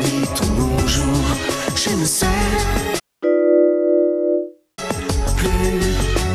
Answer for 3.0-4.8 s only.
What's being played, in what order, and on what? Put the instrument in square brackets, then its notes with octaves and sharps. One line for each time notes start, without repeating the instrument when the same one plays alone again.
[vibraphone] D#4 F4 B4 D5